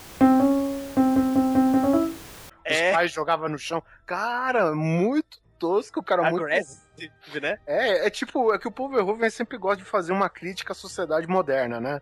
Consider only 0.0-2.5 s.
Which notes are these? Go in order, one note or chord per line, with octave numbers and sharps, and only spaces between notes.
C4
C#4
C4
C4
C4
C4
C4
C#4
E4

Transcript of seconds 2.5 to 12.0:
os É. pais jogavam no chão. Cara, muito tosco, cara. Muito... Aggressive, né? É, é tipo, é que o Paul Verhoeven sempre gosta de fazer uma crítica à sociedade moderna, né?